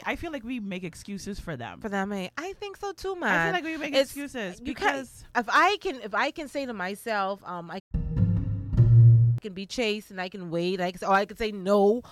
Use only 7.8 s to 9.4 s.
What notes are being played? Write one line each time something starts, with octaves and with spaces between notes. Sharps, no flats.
D#3
G#2 F3
C#4
A#2 G#3